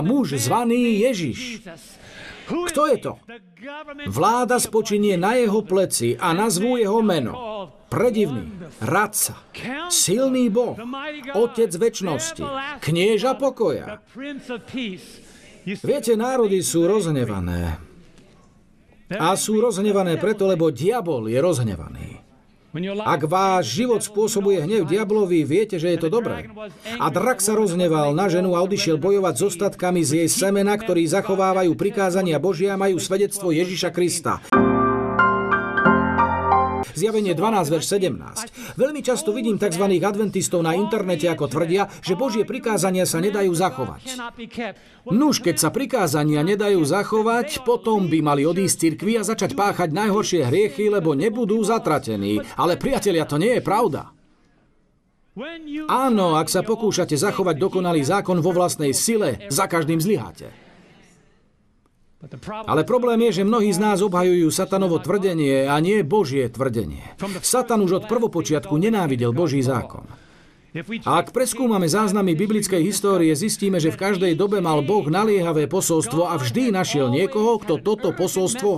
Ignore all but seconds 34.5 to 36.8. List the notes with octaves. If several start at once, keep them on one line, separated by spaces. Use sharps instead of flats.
C2 A#2 G3 C4 D6 G6
C6 F6
D6 G6
G6
F1 F2 C3 C6 F6
A#5 D6
G5 C6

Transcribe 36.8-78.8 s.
Zjavenie 12, verš 17. Veľmi často vidím tzv. adventistov na internete, ako tvrdia, že Božie prikázania sa nedajú zachovať. Nuž, keď sa prikázania nedajú zachovať, potom by mali odísť cirkvi a začať páchať najhoršie hriechy, lebo nebudú zatratení. Ale priatelia, to nie je pravda. Áno, ak sa pokúšate zachovať dokonalý zákon vo vlastnej sile, za každým zlyháte. Ale problém je, že mnohí z nás obhajujú satanovo tvrdenie a nie Božie tvrdenie. Satan už od prvopočiatku nenávidel Boží zákon. A ak preskúmame záznamy biblickej histórie, zistíme, že v každej dobe mal Boh naliehavé posolstvo a vždy našiel niekoho, kto toto posolstvo